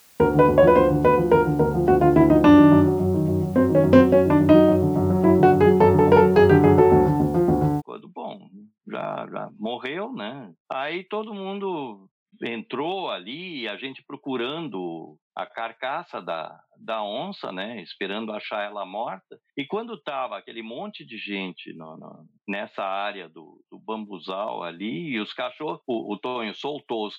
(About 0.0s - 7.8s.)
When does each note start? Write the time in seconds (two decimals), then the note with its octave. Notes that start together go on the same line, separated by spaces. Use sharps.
0.20 D2 A#4
0.34 D3 B4
0.49 D2
0.58 C#5
0.62 F3
0.67 B4
0.76 D2 C5
0.90 D3
1.04 D2 B4
1.18 F3
1.31 D2 A#4
1.46 D3
1.59 D2 A#4
1.74 F3
1.88 D2 F#4
2.01 D3 F4
2.16 D2 E4
2.30 F3 D#4
2.44 F#2 D4
2.58 D#3
2.72 F#2
2.86 F#3
3.00 F#2
3.14 D#3
3.28 F#2
3.42 F#3
3.56 F#2 C4
3.69 D#3
3.75 C#4
3.84 F#2
3.93 C4
3.98 F#3
4.12 F#2 C#4
4.25 D#3 D4
4.40 F#2
4.49 F#3 D#4
4.68 F#2
4.82 D3
4.96 F#2
5.10 F#3
5.23 F#2 E4
5.38 D3 F#4
5.52 F#2
5.61 G#4
5.66 F#3
5.80 F#2 A4
5.93 D3
5.99 A4
6.07 F#2 A#4
6.17 A4
6.22 F#3
6.36 F#2 G#4
6.49 D3 G4
6.64 F#2 G#4
6.78 F#3 A4
6.92 D2
7.06 D3
7.20 D2
7.34 F3
7.48 D2
7.61 D3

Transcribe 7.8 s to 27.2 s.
coisa. Bom, já, já morreu, né? Aí todo mundo entrou ali, a gente procurando a carcaça da, da onça, né, esperando achar ela morta. E quando tava aquele monte de gente no, no, nessa área do, do bambuzal ali, e os cachorros, o, o Tonho soltou os